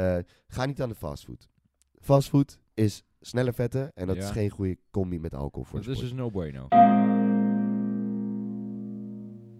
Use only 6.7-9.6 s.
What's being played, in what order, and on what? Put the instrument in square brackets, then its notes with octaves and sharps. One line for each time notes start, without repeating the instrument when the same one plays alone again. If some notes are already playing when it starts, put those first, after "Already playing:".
[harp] A#2 [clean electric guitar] G#3 A#3 C4 [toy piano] F5 D#6